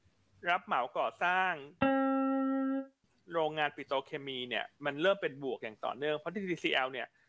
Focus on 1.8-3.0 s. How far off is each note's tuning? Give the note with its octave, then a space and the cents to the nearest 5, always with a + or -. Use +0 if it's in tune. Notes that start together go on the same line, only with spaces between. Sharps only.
C4 +45